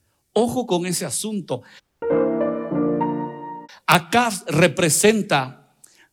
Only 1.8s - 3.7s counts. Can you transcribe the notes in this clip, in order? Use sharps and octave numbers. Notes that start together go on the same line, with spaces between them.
A#4
E3 A#3 D4 C5
D5
D3 F3 A#3 D4
A#5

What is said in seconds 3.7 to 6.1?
Acá representa